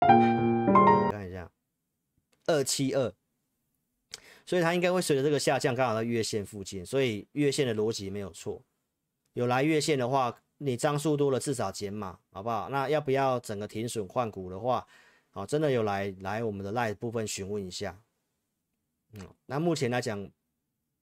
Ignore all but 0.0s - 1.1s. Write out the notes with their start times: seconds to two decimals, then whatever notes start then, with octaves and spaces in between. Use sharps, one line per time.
0.02 F5
0.08 A#2 G5
0.38 A#2
0.67 G3
0.75 C6
0.87 A#5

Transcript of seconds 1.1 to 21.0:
看一下，二七二，所以它应该会随着这个下降，刚好在月线附近，所以月线的逻辑没有错。有来月线的话，你张数多了至少减码，好不好？那要不要整个停损换股的话，好，真的有来来我们的 LINE 部分询问一下。嗯，那目前来讲，